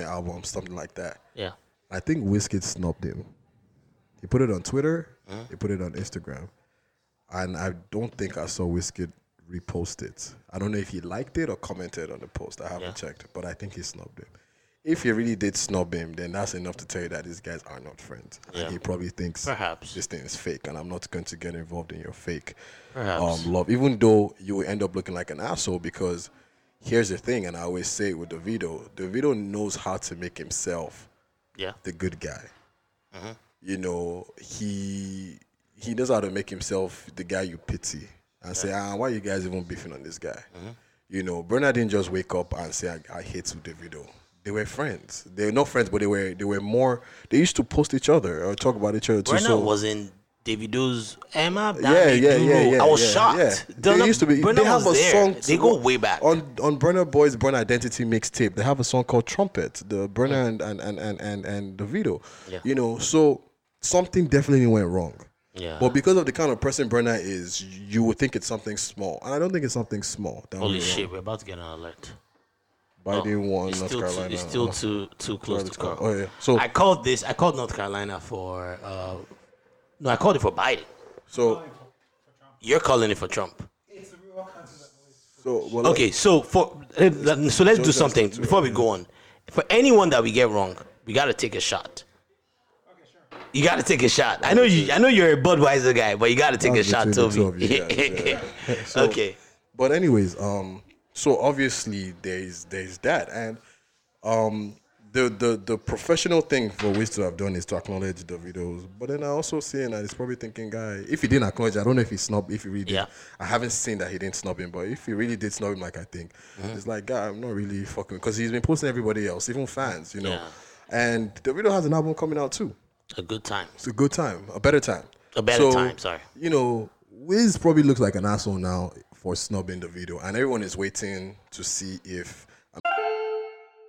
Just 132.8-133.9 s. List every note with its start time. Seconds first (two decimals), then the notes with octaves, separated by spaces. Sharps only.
132.84 F5
132.91 G5
132.97 A4